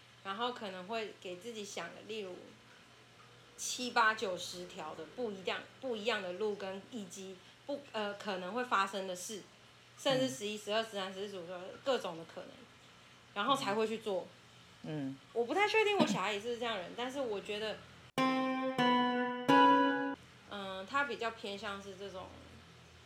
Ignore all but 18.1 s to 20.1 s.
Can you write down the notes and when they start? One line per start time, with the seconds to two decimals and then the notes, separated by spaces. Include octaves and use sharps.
18.18 C4
18.78 B3
19.48 C#4 B4